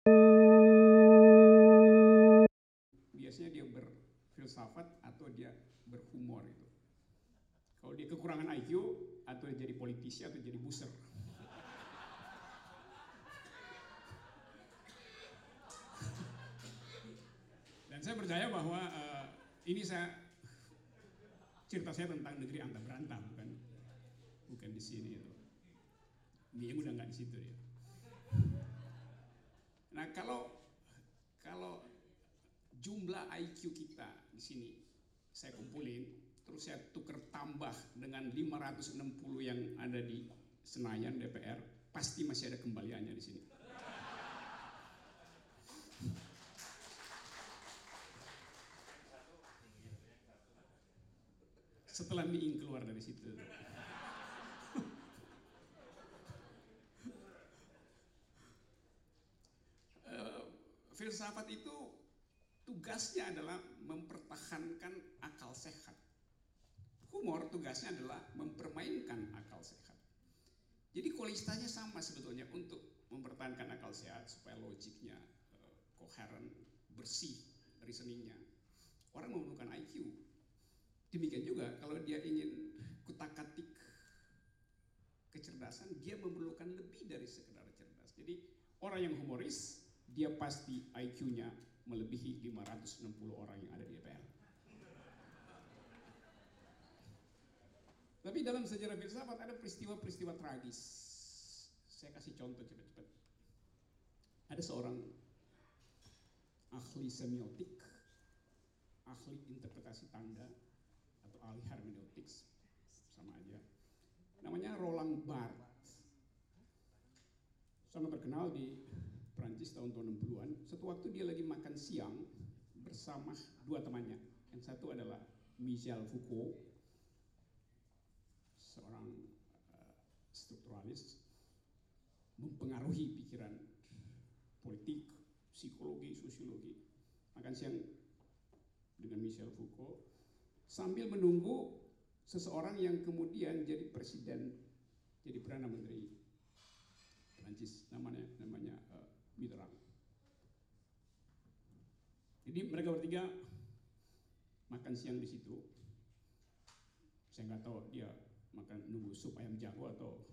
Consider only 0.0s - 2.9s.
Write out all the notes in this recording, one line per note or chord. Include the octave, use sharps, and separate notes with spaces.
A3 A4 D#5